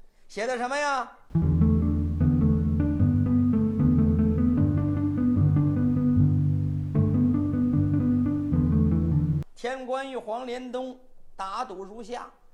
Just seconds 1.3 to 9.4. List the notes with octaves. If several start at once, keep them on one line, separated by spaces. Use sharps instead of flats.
E3
E2 D3 G3
A3
D4
E2 D3 B3
A3
D4
G2 D3 B3
B3
A3
E2 D3 B3
A3
A3
B3
G2 D3 D4
D4
D4
B3
G2 D3 D4
D4
B3
B3
G2 D3
G2 D3 A3
B3
D4
B3
G2 D3 D4
D4
B3
D4
E2 D3 B3
A3
E3
D3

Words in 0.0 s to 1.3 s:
写的什么呀？